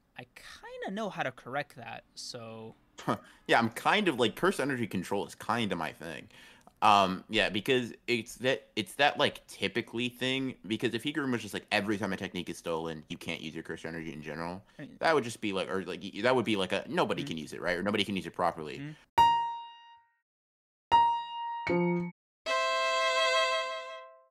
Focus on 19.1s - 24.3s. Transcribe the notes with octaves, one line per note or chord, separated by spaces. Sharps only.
A#5
A#5
F3 C#7
C5 E5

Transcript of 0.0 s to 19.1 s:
I kind of know how to correct that. So Yeah, I'm kind of like cursed energy control is kind of my thing. Um, yeah, because it's that it's that like typically thing. Because if Higuruma's just like every time a technique is stolen, you can't use your cursed energy in general. That would just be like, or like that would be like a nobody Mhm. can use it, right? Or nobody can use it properly. Mhm.